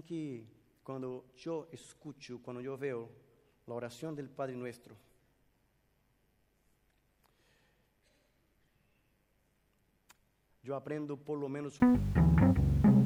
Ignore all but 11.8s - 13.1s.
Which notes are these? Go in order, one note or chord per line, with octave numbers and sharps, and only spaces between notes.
B3
G1
D1 D2 D3 E3
E1 G2 F#3 C4
F#1 C#2
C3 G3 G#3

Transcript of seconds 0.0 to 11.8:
que cuando yo escucho, cuando yo veo la oración del Padre nuestro, yo aprendo por lo menos